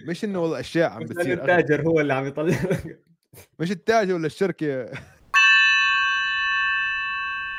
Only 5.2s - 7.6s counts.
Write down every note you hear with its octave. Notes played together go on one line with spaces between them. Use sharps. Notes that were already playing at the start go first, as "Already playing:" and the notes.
C#6 G6 A6 E7 F#7